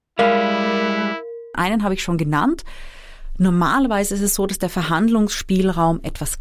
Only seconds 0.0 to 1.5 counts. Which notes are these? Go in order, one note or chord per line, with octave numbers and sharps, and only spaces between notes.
G3 G#3 E4 A#4 F5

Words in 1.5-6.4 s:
einen habe ich schon genannt. Normalerweise ist es so, dass der Verhandlungsspielraum etwas